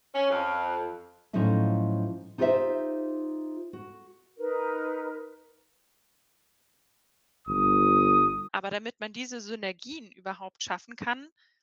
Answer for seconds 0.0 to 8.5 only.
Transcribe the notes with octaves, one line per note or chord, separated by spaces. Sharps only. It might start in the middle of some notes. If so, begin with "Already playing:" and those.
C#4
F2
A2 F3 F#3 C#4 D#4 E4
D#4 F4 G4 B4 C5 E5
F#4
D#4 A#4 B4
G1 D#6